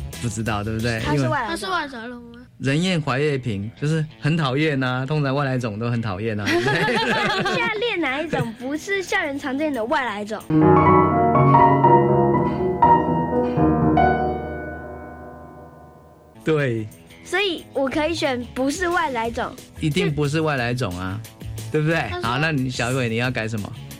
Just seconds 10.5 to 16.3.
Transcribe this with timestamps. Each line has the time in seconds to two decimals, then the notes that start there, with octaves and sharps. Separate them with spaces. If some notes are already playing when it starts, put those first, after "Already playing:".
Already playing: D#3
10.61 F#2
10.76 C#6
10.86 F#2 B5
11.11 A#3
11.35 C#3 C#6
11.54 A#5
11.59 C#3 B5
11.84 C#2 A#5
12.09 C#2
12.34 E2 B5
12.58 F#3
12.82 E2 A#5
13.07 E2
13.32 B3
13.57 D#2
13.81 D#2
13.97 F#5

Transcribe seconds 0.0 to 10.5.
不知道，对不对？它是外来，它是外来种吗？人厌怀叶萍就是很讨厌呐，通常外来种都很讨厌呐。现在练哪一种不是校园常见的外来种？